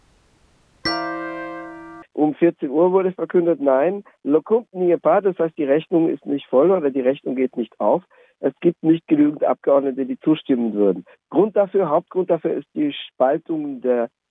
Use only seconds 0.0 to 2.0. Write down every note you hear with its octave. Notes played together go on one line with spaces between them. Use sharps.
E4 C5 D5 F5 A#5 G6 B6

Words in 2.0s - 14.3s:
Um 14 Uhr wurde verkündet, nein, n'y pas, das heißt, die Rechnung ist nicht voll oder die Rechnung geht nicht auf. es gibt nicht genügend Abgeordnete, die zustimmen würden. Grund dafür, Hauptgrund dafür ist die Spaltung der